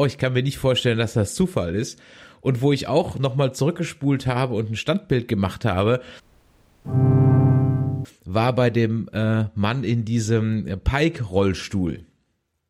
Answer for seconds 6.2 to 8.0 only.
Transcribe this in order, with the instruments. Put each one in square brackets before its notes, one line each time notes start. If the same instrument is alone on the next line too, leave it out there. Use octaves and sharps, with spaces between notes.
[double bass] G1 C3